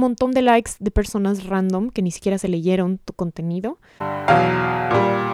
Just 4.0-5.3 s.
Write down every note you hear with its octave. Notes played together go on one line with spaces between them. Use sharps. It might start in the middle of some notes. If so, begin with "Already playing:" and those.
Already playing: G2 D3 G3
E2 B2 F#3 F5
A#2 G3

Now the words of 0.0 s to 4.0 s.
montón de likes de personas random que ni siquiera se leyeron tu contenido?